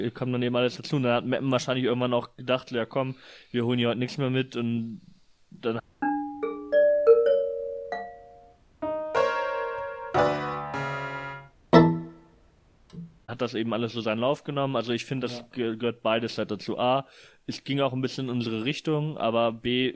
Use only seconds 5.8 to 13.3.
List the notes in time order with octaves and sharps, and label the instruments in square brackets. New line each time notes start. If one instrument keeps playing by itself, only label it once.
[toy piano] D4
G#4
D5
A#4
C#5
F5
[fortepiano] D#4
[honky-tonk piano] A#4 C5 C#5
[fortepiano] D2 D5 [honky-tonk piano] F#4 B4
[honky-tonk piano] C#3
[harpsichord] E2 A#4 E5 A5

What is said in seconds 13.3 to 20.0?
hat das eben alles so seinen Lauf genommen. Also ich finde, das ja. gehört beides halt dazu. A, es ging auch ein bisschen in unsere Richtung, aber B,